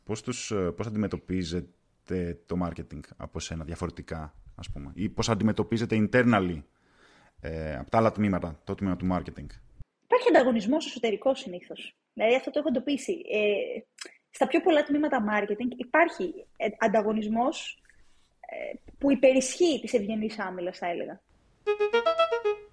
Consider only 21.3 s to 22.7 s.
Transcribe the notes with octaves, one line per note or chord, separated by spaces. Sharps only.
G#4
G#4
A#4
E5
E5
A#4
G#4